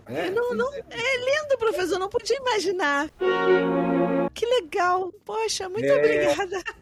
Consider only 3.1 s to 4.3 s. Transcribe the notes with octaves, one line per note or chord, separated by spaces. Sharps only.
F3 A#3 C#4 F#4 A#4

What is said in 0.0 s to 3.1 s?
É, não, não, é lindo, professor, não podia imaginar.